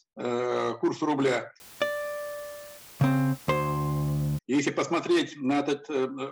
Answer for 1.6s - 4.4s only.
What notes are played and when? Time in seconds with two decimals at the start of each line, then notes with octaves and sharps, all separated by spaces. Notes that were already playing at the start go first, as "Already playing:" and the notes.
1.82 D5
3.01 C#3 C4
3.48 D2 C5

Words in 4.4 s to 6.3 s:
Если посмотреть на этот, э,